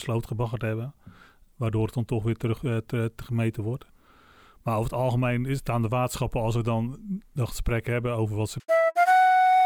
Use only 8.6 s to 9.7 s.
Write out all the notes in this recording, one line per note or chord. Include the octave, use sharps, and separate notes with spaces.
E5
F5
F#5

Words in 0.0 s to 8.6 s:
sloot gebaggerd hebben. Waardoor het dan toch weer terug te, te gemeten wordt. Maar over het algemeen is het aan de waterschappen als we dan dat gesprek hebben over wat ze